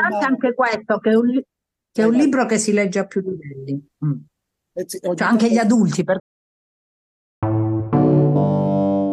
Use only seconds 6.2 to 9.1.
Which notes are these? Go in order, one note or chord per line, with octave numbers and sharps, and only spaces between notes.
A2
B1 D3
G2